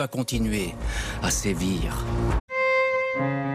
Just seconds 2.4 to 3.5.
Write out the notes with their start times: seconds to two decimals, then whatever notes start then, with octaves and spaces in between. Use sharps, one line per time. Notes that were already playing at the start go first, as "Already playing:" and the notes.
2.52 C5
3.16 C#3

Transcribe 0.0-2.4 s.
va continuer à sévir.